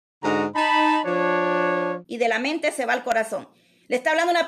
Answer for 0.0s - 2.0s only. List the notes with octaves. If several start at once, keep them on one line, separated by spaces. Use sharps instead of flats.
G#2 D3 F#4 D#5 A#5
D#4 A5 B5
F3 D4 C#5